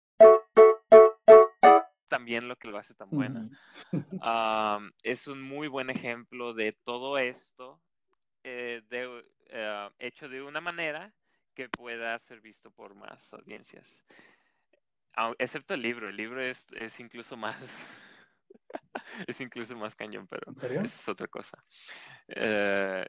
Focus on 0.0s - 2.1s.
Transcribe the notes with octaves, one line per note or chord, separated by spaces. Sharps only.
F#4 A4 E5
F#4 A4 E5
F#4 A4 E5
F#4 A4 E5
E4 G#4 D5 F#5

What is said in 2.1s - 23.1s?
también lo que lo hace tan buena. Ah, es un muy buen ejemplo de todo esto eh, de, eh, hecho de una manera que pueda ser visto por más audiencias. Au- excepto el libro, el libro es, es incluso más es incluso más cañón, pero ¿En serio? es otra cosa. Eh,